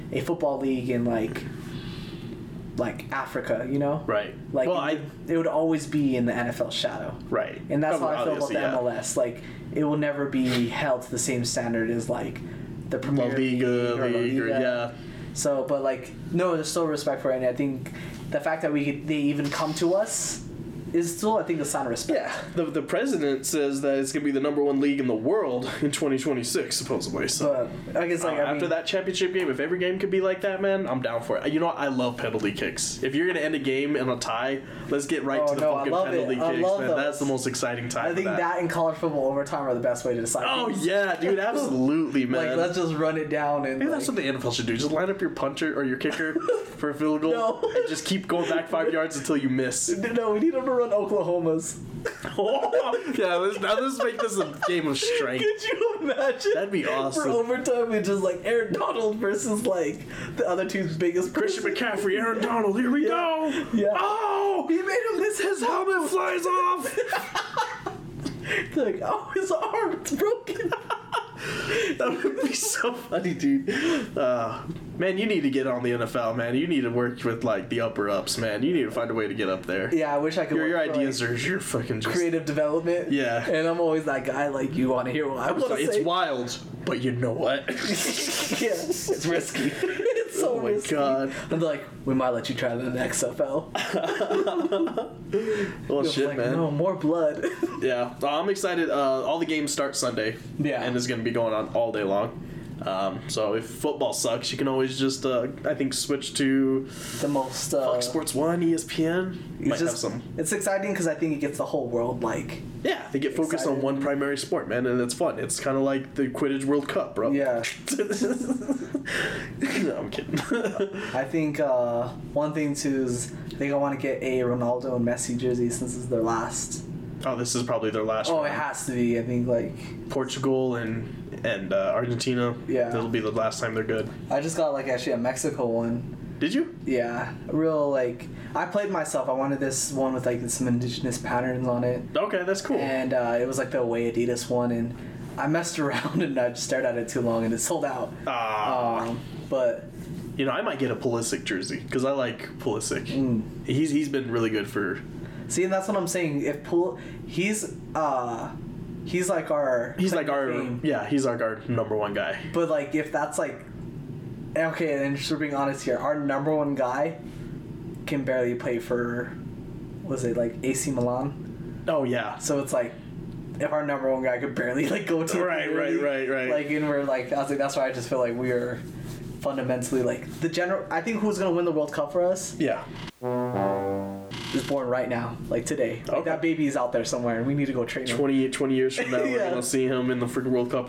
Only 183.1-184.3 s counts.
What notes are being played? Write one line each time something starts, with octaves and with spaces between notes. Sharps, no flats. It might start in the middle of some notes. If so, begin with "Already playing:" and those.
B2
G2